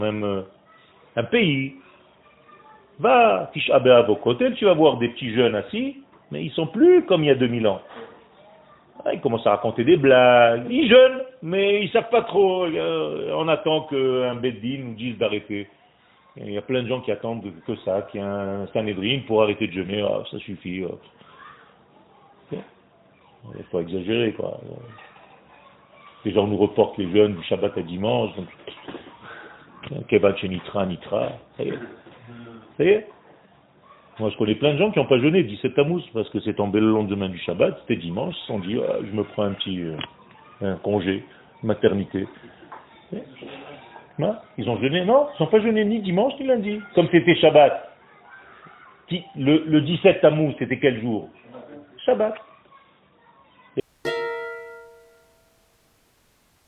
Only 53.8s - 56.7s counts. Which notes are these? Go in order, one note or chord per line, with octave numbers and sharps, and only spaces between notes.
A#4 E5 F5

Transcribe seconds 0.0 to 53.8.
même euh, un pays. Va, Tisha B'Av tu vas voir des petits jeunes assis, mais ils sont plus comme il y a 2000 ans. Ah, ils commencent à raconter des blagues. Ils jeûnent, mais ils savent pas trop. Euh, on attend qu'un Beddin nous dise d'arrêter. Il y a plein de gens qui attendent que ça, qu'il y ait un Sanhedrin pour arrêter de jeûner. Ah, ça suffit. Il ne faut exagérer, quoi. Les gens nous reportent les jeunes du Shabbat à dimanche. Donc... Nitra, Nitra. Ça y est. Moi, je connais plein de gens qui n'ont pas jeûné 17 Tammuz, parce que c'est tombé le lendemain du Shabbat, c'était dimanche, ils se sont dit, ah, je me prends un petit euh, congé, maternité. Hein? ils ont jeûné Non, ils n'ont pas jeûné ni dimanche ni lundi, comme c'était Shabbat. Le, le 17 Tammuz, c'était quel jour? Shabbat. Il